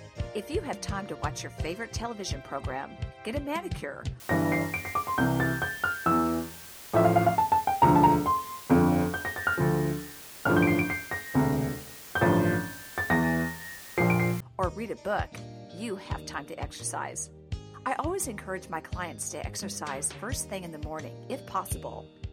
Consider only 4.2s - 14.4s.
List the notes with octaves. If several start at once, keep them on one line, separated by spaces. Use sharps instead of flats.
G1 G2 E3 A#6
C7
D7
C7
D6
C6
C2 C3 E3 G6
A6
G6
F6
E2 E3 E6
A1 A2 F3 E5
F5
F5
F5
A5
A5
G5
E1 D2 D3 F3 A#5
A5
A#5
C6
G1 F2 D3 F3
G6
A#6
A6
F6
D2 D3 F3
A1 G2 D3 F3 F6
G6
D7
C7
D7
C7
A#6
E1 D2 C3
G6
A1 G2 D3 F3 A6
A6
E2 E3 A#6
A#1 A#2 F3 C7
D7
C7